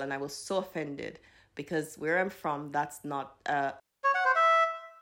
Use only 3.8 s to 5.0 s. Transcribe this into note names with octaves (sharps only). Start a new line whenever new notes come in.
C#5
F#5
C5
E5